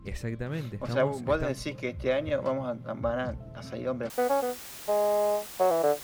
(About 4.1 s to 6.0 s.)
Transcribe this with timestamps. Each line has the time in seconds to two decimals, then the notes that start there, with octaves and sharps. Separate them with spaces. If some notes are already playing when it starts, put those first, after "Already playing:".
4.18 B3
4.30 C#4
4.42 B3
4.88 G#3
5.60 F#3
5.71 E3
5.83 D3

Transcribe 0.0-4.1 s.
Exactamente. O sea, vos estamos- decís que este año vamos a, van a, a salir hombres